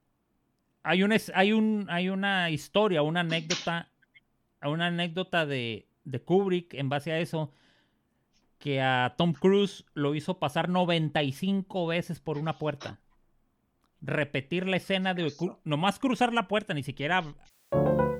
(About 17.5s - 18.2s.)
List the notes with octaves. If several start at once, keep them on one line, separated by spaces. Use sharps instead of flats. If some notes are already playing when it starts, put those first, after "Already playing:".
D2 D3 F3 A3 C#5
C5
B4